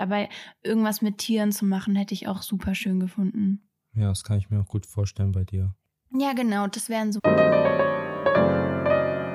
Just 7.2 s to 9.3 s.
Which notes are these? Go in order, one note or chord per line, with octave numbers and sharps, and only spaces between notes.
G2 D#3 F#3 A3 C4 D#5
D#5
D5
C#5
C#5
C#5
F#2 C#3 E3 A3 C4 D5
D5
D#5